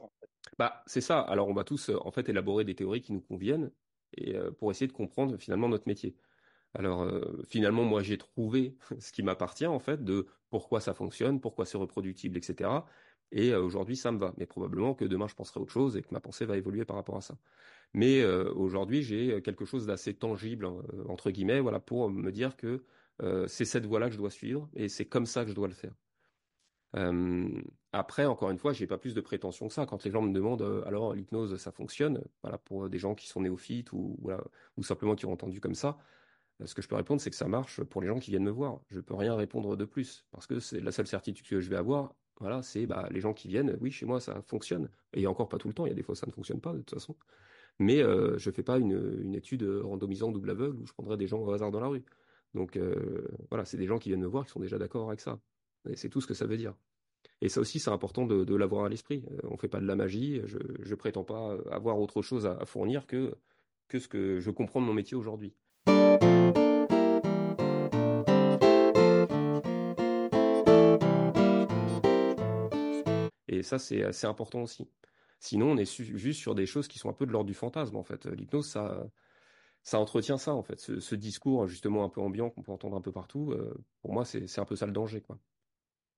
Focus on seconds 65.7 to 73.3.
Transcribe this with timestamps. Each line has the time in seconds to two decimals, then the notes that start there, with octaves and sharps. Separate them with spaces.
65.87 G3 A#3 D4 A4 D5
66.21 A#2 F3 A3 C4 F4
66.55 A#3 D4 A4
66.89 G3 A#3 E4 G4 A#4
67.24 E3 G3 A#3
67.59 D3 G3 A#3 F4 C5
67.92 A#2 A3 D4
68.27 D3 G3 C4
68.61 A3 E4 G4 C5
68.95 F3 A#3 F4 A4 C5
69.30 D3 A3 D4
69.64 F3 A#3 F4
69.98 A#3 F4 C5
70.32 A3 C4 E4
70.66 E3 A3 E4 A4 D5
71.01 C3 E3 G3
71.35 G3 A#3 E4
71.69 A2 F3 A#3
72.03 G3 C4 E4 G4 A#4
72.38 A2 F3 A3
72.72 A3 D4 A4 D5
73.06 A2 E3 A3 E4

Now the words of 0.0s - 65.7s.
en fait. Bah c'est ça. Alors on va tous euh, en fait élaborer des théories qui nous conviennent et euh, pour essayer de comprendre finalement notre métier. Alors euh, finalement, moi j'ai trouvé ce qui m'appartient en fait de pourquoi ça fonctionne, pourquoi c'est reproductible, etc. Et euh, aujourd'hui ça me va. Mais probablement que demain je penserai autre chose et que ma pensée va évoluer par rapport à ça. Mais euh, aujourd'hui j'ai quelque chose d'assez tangible entre guillemets, voilà, pour me dire que c'est cette voie-là que je dois suivre et c'est comme ça que je dois le faire. Après, encore une fois, j'ai pas plus de prétention que ça. Quand les gens me demandent, euh, alors l'hypnose, ça fonctionne, voilà, pour des gens qui sont néophytes ou simplement qui ont entendu comme ça. Ce que je peux répondre, c'est que ça marche pour les gens qui viennent me voir. Je peux rien répondre de plus parce que c'est la seule certitude que je vais avoir. Voilà, c'est bah, les gens qui viennent. Oui, chez moi, ça fonctionne. Et encore pas tout le temps. Il y a des fois, ça ne fonctionne pas de toute façon. Mais euh, je fais pas une, une étude randomisante double aveugle où je prendrais des gens au hasard dans la rue. Donc euh, voilà, c'est des gens qui viennent me voir qui sont déjà d'accord avec ça. Et c'est tout ce que ça veut dire. Et ça aussi, c'est important de, de l'avoir à l'esprit. Euh, on fait pas de la magie. Je, je prétends pas avoir autre chose à, à fournir que que ce que je comprends de mon métier aujourd'hui.